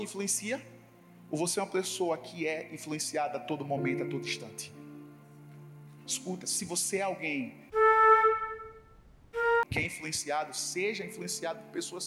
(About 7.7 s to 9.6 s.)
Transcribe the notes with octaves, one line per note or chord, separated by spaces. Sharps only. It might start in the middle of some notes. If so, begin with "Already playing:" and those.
A4
A#4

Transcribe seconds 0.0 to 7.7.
influencia? Ou você é uma pessoa que é influenciada a todo momento, a todo instante? Escuta, se você é alguém